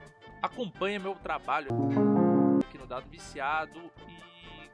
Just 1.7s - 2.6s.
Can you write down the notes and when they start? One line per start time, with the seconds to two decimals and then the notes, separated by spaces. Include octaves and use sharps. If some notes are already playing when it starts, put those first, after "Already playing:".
Already playing: A#2
1.78 C#3
1.97 G#3
2.16 F3
2.34 C#3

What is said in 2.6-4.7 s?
aqui no Dado Viciado e